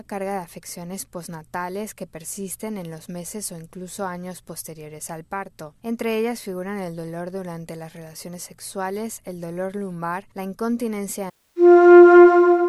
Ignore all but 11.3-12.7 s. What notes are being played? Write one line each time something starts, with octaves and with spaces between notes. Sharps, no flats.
F4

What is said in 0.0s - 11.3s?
carga de afecciones postnatales que persisten en los meses o incluso años posteriores al parto. Entre ellas figuran el dolor durante las relaciones sexuales, el dolor lumbar, la incontinencia